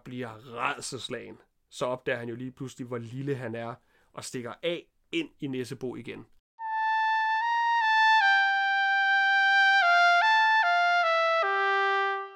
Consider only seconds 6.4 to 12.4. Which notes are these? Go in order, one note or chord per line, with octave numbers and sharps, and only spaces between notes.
A5
A#5
A5
G5
F5
A5
F5
E5
G4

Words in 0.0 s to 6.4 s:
bliver rædselslagen. Så opdager han jo lige pludselig, hvor lille han er, og stikker af ind i Nissebo igen.